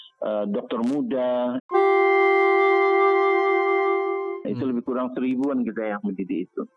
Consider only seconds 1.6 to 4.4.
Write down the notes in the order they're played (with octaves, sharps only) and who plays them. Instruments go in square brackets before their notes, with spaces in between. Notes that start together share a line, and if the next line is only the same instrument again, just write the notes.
[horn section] F4 G4 C6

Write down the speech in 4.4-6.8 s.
hmm. itu lebih kurang seribuan kita yang mendidik itu